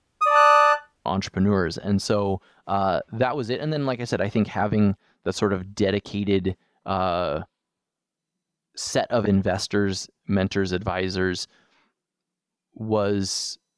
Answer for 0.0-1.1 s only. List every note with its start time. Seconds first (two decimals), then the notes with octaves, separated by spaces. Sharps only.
0.21 D#6
0.26 D5
0.31 A5
0.35 F#6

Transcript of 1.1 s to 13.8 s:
entrepreneurs. And so uh, that was it. And then, like I said, I think having the sort of dedicated, uh, set of investors, mentors, advisors was